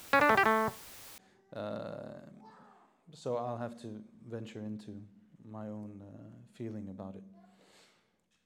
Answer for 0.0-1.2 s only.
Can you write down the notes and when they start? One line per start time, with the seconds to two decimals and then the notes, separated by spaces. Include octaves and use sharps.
0.13 C#4
0.21 D4
0.29 A3
0.37 G4
0.46 A3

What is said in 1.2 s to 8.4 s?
Uh, so I'll have to venture into my own uh, feeling about it.